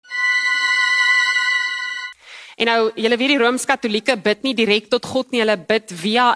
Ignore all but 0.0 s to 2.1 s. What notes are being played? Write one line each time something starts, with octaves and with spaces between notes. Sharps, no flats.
C6 F#6 B6